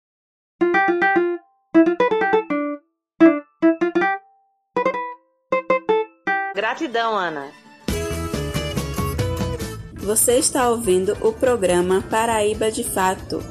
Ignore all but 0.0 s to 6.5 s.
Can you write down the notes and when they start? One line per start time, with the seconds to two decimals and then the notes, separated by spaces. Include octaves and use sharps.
0.61 F4
0.74 G4
0.88 F4
1.02 G4
1.16 F4
1.74 E4
1.86 F4
2.00 B4
2.11 A4
2.21 G4
2.33 A4
2.50 D4
3.20 E4
3.25 D4
3.62 E4
3.81 F4
3.95 F4
4.01 G4
4.76 B4
4.85 C5
4.94 B4
5.52 C5
5.70 C5
5.89 A4
6.27 G4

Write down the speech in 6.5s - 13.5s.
Gratidão, Ana. Você está ouvindo o programa Paraíba de Fato.